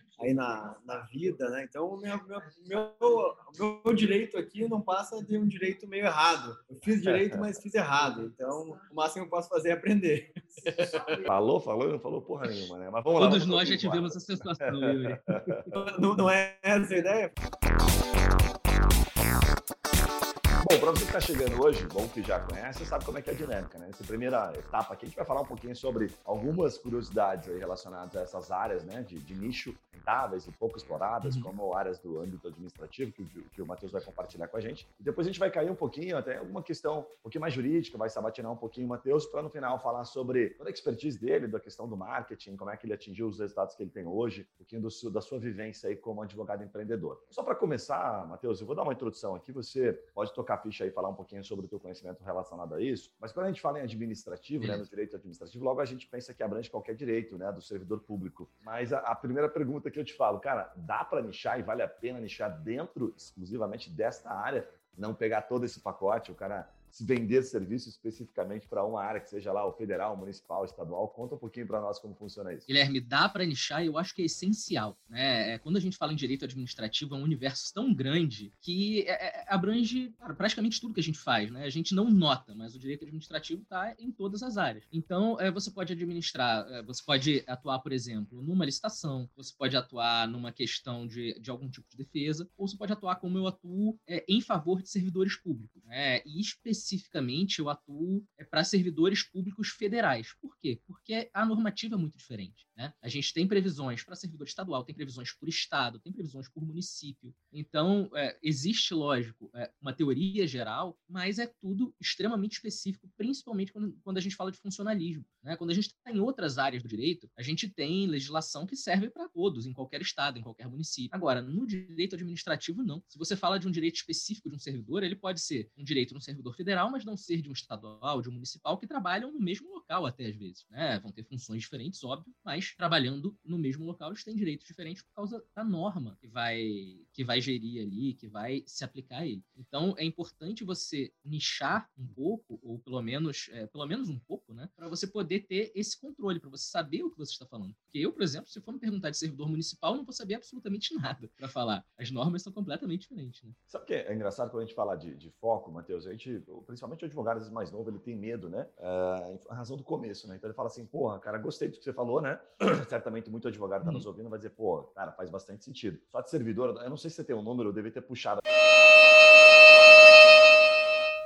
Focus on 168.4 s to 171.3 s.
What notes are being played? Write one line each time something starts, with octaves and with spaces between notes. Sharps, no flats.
D#5 E6